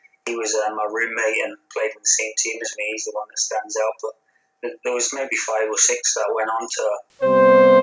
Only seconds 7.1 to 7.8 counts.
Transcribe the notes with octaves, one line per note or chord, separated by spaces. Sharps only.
C3 G3 B3 C5